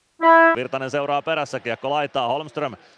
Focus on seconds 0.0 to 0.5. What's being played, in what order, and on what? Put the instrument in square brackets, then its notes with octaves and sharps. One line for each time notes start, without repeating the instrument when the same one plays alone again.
[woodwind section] E4